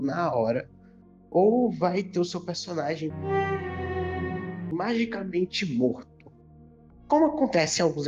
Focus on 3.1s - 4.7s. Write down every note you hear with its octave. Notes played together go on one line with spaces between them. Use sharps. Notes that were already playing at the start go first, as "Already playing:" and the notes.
Already playing: F#2 D#3 F#3
G4
F2 C3 E3 G3 F#4
G#2 F3